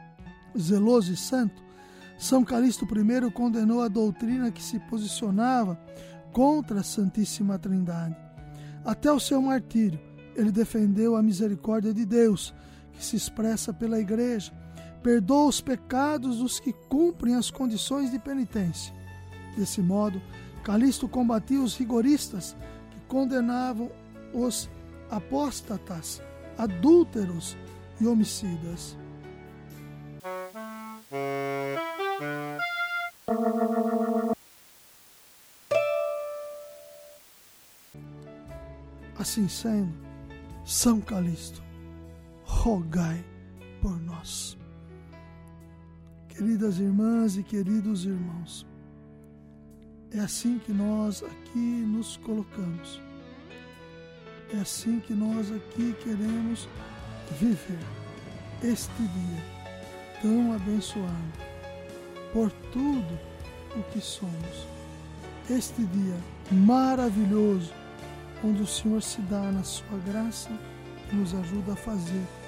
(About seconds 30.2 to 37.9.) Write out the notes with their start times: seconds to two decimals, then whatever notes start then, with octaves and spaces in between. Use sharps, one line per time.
30.24 F#3
30.54 A3
31.12 C#3
31.76 E4
31.99 G4
32.19 D3
32.59 F5
33.28 A3 A#3
35.71 D5 E5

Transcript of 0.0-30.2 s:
zeloso e santo, São Calixto I condenou a doutrina que se posicionava contra a Santíssima Trindade. Até o seu martírio, ele defendeu a misericórdia de Deus, que se expressa pela Igreja, perdoa os pecados dos que cumprem as condições de penitência. Desse modo, Calixto combatia os rigoristas que condenavam os apóstatas, adúlteros e homicidas.